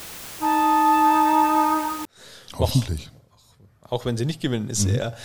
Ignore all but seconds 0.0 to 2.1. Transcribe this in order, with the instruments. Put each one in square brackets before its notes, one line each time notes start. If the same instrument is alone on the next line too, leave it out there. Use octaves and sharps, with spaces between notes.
[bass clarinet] D#4 [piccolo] A5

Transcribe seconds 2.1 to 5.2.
Hoffentlich. Auch, auch wenn sie nicht gewinnen. Es, mhm.